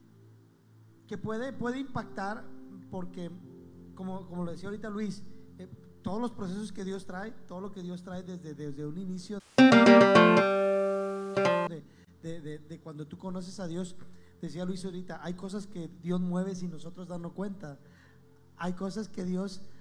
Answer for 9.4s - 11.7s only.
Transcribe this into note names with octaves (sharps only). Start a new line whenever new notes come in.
C4
G3 A#3
G3 A#3
G3
F3 A3
G3
G3
F3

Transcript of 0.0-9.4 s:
que, puede, puede impactar porque, como, como lo decía ahorita Luis, eh, todos los procesos que Dios trae, todo lo que Dios trae desde, desde un inicio